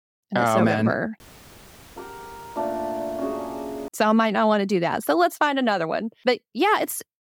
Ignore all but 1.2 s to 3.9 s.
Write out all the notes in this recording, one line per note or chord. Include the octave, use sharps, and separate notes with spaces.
G4 A#4 F#5
A#2 A3 D4
C#4 F#4 G#4